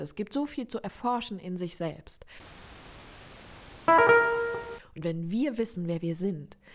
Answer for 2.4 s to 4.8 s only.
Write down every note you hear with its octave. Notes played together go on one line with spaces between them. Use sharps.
E4
A#4
A#4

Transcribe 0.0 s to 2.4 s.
Es gibt so viel zu erforschen in sich selbst.